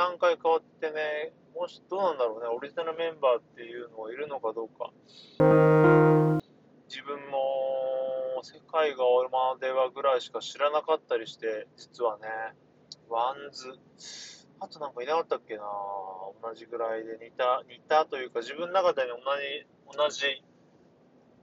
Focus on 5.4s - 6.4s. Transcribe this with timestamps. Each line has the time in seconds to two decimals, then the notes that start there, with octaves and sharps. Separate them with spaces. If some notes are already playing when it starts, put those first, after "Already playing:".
Already playing: D#3 C4
5.50 D#4
5.84 F4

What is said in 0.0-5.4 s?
3回変わってね、もし、どうなんだろうね、オリジナルメンバーっていうのがいるのかどうか。